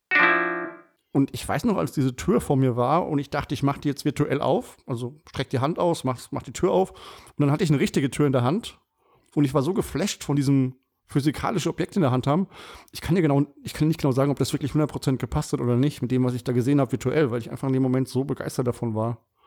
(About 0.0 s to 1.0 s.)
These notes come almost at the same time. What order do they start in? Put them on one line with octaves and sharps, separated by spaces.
F#4 D4 F3 E4